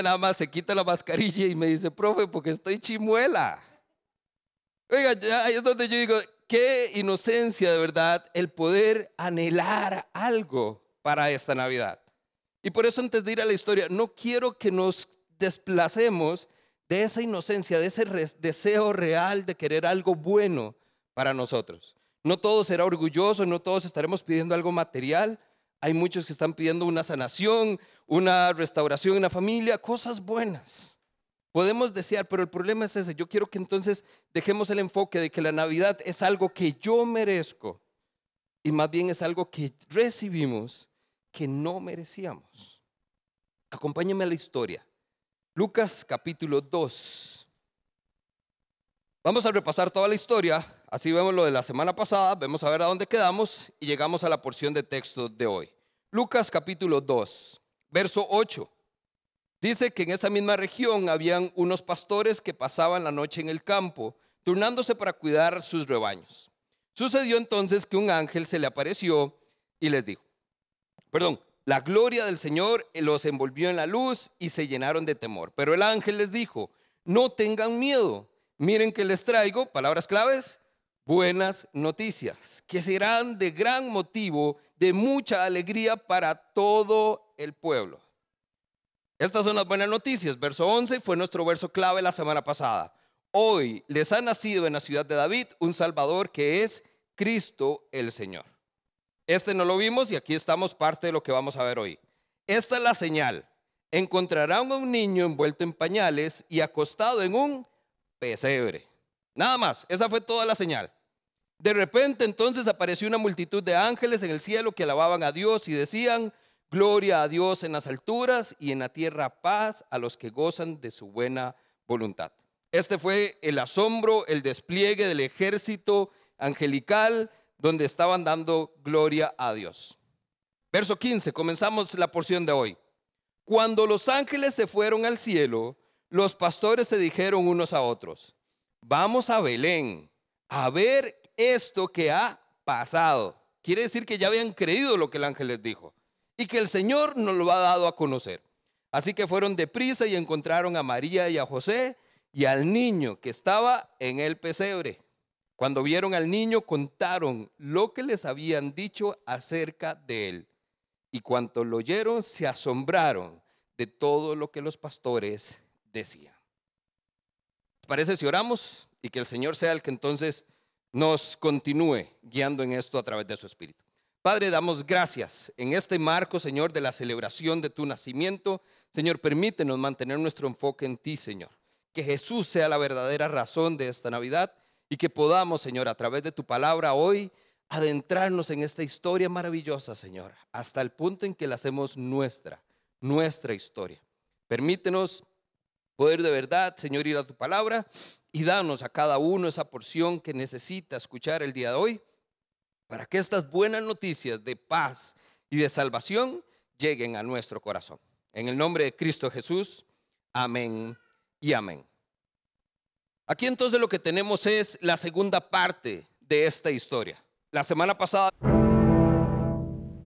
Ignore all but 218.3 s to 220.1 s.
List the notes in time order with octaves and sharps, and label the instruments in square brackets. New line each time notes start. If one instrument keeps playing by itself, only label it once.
[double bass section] F1 C#2 E3 G3 A3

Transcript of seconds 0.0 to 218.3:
nada más se quita la mascarilla y me dice, profe, porque estoy chimuela. Oiga, ahí es donde yo digo, qué inocencia de verdad el poder anhelar algo para esta Navidad. Y por eso antes de ir a la historia, no quiero que nos desplacemos de esa inocencia, de ese deseo real de querer algo bueno para nosotros. No todo será orgulloso, no todos estaremos pidiendo algo material, hay muchos que están pidiendo una sanación, una restauración en la familia, cosas buenas. Podemos desear, pero el problema es ese. Yo quiero que entonces dejemos el enfoque de que la Navidad es algo que yo merezco y más bien es algo que recibimos que no merecíamos. Acompáñenme a la historia. Lucas capítulo 2. Vamos a repasar toda la historia, así vemos lo de la semana pasada, vemos a ver a dónde quedamos y llegamos a la porción de texto de hoy. Lucas capítulo 2, verso 8. Dice que en esa misma región habían unos pastores que pasaban la noche en el campo, turnándose para cuidar sus rebaños. Sucedió entonces que un ángel se le apareció y les dijo, perdón, la gloria del Señor los envolvió en la luz y se llenaron de temor. Pero el ángel les dijo, no tengan miedo Miren que les traigo, palabras claves, buenas noticias, que serán de gran motivo, de mucha alegría para todo el pueblo. Estas son las buenas noticias. Verso 11 fue nuestro verso clave la semana pasada. Hoy les ha nacido en la ciudad de David un Salvador que es Cristo el Señor. Este no lo vimos y aquí estamos parte de lo que vamos a ver hoy. Esta es la señal. Encontrarán a un niño envuelto en pañales y acostado en un pesebre. Nada más, esa fue toda la señal. De repente entonces apareció una multitud de ángeles en el cielo que alababan a Dios y decían, gloria a Dios en las alturas y en la tierra paz a los que gozan de su buena voluntad. Este fue el asombro, el despliegue del ejército angelical donde estaban dando gloria a Dios. Verso 15, comenzamos la porción de hoy. Cuando los ángeles se fueron al cielo, los pastores se dijeron unos a otros, vamos a Belén a ver esto que ha pasado. Quiere decir que ya habían creído lo que el ángel les dijo y que el Señor nos lo ha dado a conocer. Así que fueron deprisa y encontraron a María y a José y al niño que estaba en el pesebre. Cuando vieron al niño contaron lo que les habían dicho acerca de él. Y cuanto lo oyeron se asombraron de todo lo que los pastores decían. ¿Parece si oramos y que el Señor sea el que entonces nos continúe guiando en esto a través de su Espíritu? Padre, damos gracias en este marco, Señor, de la celebración de tu nacimiento. Señor, permítenos mantener nuestro enfoque en ti, Señor. Que Jesús sea la verdadera razón de esta Navidad y que podamos, Señor, a través de tu palabra hoy, adentrarnos en esta historia maravillosa, Señor, hasta el punto en que la hacemos nuestra, nuestra historia. Permítenos poder de verdad, Señor, ir a tu palabra y danos a cada uno esa porción que necesita escuchar el día de hoy para que estas buenas noticias de paz y de salvación lleguen a nuestro corazón. En el nombre de Cristo Jesús, amén y amén. Aquí entonces lo que tenemos es la segunda parte de esta historia. La semana pasada